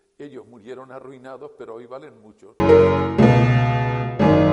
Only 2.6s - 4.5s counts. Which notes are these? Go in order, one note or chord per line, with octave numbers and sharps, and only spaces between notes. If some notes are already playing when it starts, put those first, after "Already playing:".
Already playing: F#1 F#2 E3
A#4
C#2 B2
G#1 F#2 D#3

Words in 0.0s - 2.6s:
ellos murieron arruinados, pero hoy valen mucho